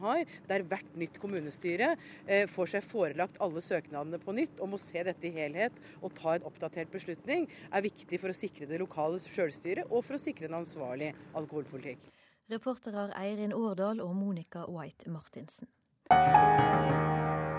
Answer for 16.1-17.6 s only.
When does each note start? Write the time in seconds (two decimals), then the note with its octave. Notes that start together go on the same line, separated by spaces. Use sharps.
16.11 D#2 F#5
16.26 D#3
16.34 G#5
16.42 G#3
16.58 D#3
16.73 D#2
16.89 D#3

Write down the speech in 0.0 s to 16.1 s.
har, der hvert nytt kommunestyre eh, får seg forelagt alle søknadene på nytt og må se dette i helhet og ta en oppdatert beslutning, er viktig for å sikre det lokale selvstyret og for å sikre en ansvarlig alkoholpolitikk. Reportere Eirin Årdal og Monica White Martinsen.